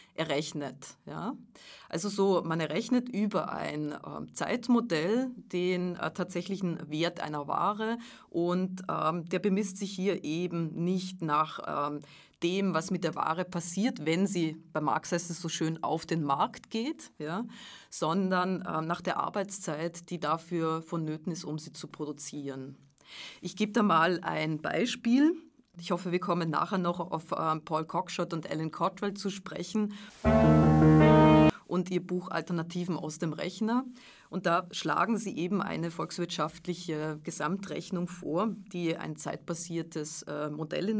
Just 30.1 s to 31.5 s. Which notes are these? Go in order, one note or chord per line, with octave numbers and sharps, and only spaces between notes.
D#2 A3
D#3
D#3
D#3
A3 D#4
A3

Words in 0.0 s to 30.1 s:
errechnet. Ja. Also so, man errechnet über ein äh, Zeitmodell den äh, tatsächlichen Wert einer Ware und ähm, der bemisst sich hier eben nicht nach ähm, dem, was mit der Ware passiert, wenn sie, bei Marx heißt es so schön, auf den Markt geht, ja, sondern äh, nach der Arbeitszeit, die dafür vonnöten ist, um sie zu produzieren. Ich gebe da mal ein Beispiel. Ich hoffe, wir kommen nachher noch auf äh, Paul Cockshott und Alan Cottrell zu sprechen